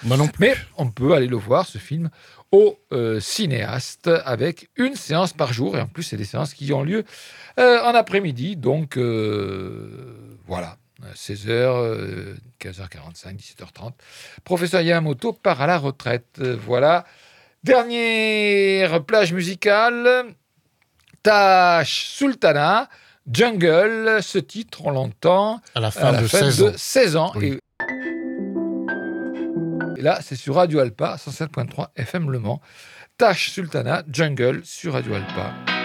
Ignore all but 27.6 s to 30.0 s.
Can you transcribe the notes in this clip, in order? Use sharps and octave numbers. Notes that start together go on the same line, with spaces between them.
A6
C4 B6
E4
C4
G3
E4
C4
C4 G6
E4
C4
E4
E3
C4
F#6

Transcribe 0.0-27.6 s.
Moi non plus. Mais on peut aller le voir, ce film, au euh, cinéaste, avec une séance par jour. Et en plus, c'est des séances qui ont lieu euh, en après-midi. Donc, euh, voilà, 16h, 15h45, 17h30. Professeur Yamamoto part à la retraite. Voilà. Dernière plage musicale. Tash Sultana. Jungle, ce titre, on l'entend À la à fin la de fin 16 de ans. 16 ans. Oui.